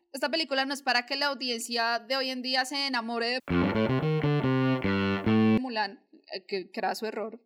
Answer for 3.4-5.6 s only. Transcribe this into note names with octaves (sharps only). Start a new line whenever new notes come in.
F2
G2
A2
C3
D#3
D3
C3
G2
A2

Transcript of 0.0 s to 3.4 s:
Esta película no es para que la audiencia de hoy en día se enamore de